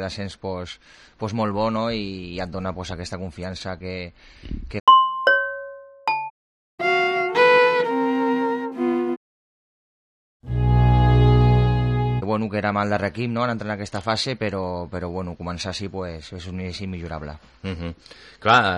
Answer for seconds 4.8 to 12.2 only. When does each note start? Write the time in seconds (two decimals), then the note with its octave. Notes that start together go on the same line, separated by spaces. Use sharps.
4.88 C6
5.27 C#5
6.08 A5
6.81 F#4 F5
7.32 A4 B4
7.86 C4 A#4
8.74 B3 F4
10.48 B1 G#4